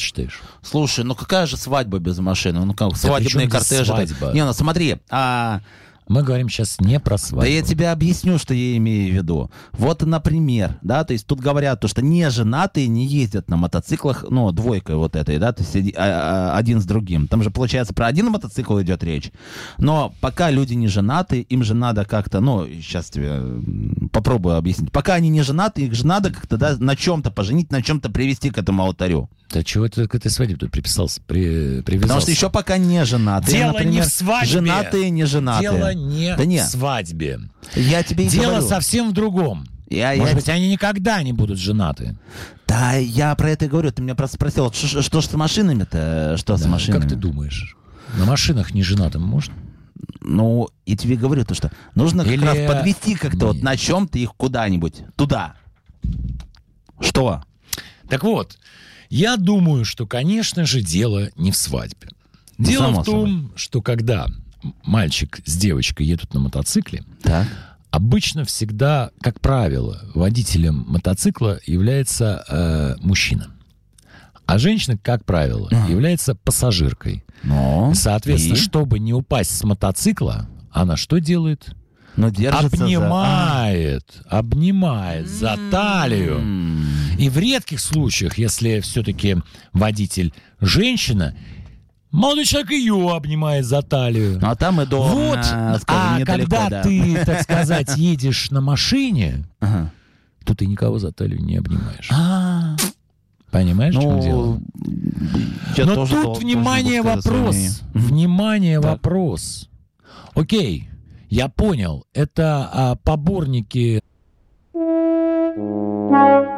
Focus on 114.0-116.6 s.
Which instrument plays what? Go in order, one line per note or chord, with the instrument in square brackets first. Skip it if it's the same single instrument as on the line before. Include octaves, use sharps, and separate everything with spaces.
[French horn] E4
G#2
[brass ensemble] C#4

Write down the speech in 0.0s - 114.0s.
считаешь? Слушай, ну какая же свадьба без машины? Ну как, при свадебные здесь кортежи. свадьба? Не, ну смотри, а, Мы говорим сейчас не про свадьбу. да я тебе объясню, что я имею в виду. Вот, например, да, то есть тут говорят, то, что не женатые не ездят на мотоциклах, ну, двойкой вот этой, да, то есть а- а- один с другим. Там же, получается, про один мотоцикл идет речь. Но пока люди не женаты, им же надо как-то, ну, сейчас тебе попробую объяснить. Пока они не женаты, их же надо как-то, да, на чем-то поженить, на чем-то привести к этому алтарю. Да чего ты к этой свадьбе тут приписался, при, привязался? Потому что еще пока не женатые. Дело например, не в свадьбе. Женатые, не женатые. Дело не Да не. в свадьбе. Я тебе и Дело говорю. совсем в другом. Я- Может я- быть, они никогда не будут женаты. Да, я про это и говорю. Ты меня просто спросил, что, что- что ж с машинами-то? Что с Да, машинами? Как ты думаешь? На машинах не женатым можно? Ну, и тебе говорю то, что нужно как Или- раз подвести как-то вот на чем-то их куда-нибудь. Туда. Что? Так вот, я думаю, что, конечно же, дело не в свадьбе. Ну, Дело в том, что когда мальчик с девочкой едут на мотоцикле, Так. обычно всегда, как правило, водителем мотоцикла является э, мужчина. А женщина, как правило, Ага. является пассажиркой. Ну, Соответственно, и? чтобы не упасть с мотоцикла, она что делает? Ну, держится за- обнимает, обнимает за талию. М. И в редких случаях, если все-таки водитель женщина, молодой человек ее обнимает за талию. Ну, а там и до, вот, а, скажем, а недалеко, когда да. ты, так сказать, едешь на машине, Ага. то ты никого за талию не обнимаешь. А, Понимаешь, в чем ну, дело? я Но тоже тут дол- внимание, вопрос. Внимание, Так. вопрос. Окей, я понял. Это а, поборники